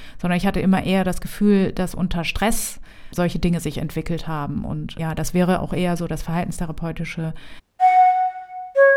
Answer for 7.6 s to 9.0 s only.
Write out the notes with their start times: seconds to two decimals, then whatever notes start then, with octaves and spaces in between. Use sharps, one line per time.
7.81 F#5
8.76 C#5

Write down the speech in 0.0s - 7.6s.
sondern ich hatte immer eher das Gefühl, dass unter Stress solche Dinge sich entwickelt haben. Und ja, das wäre auch eher so das verhaltenstherapeutische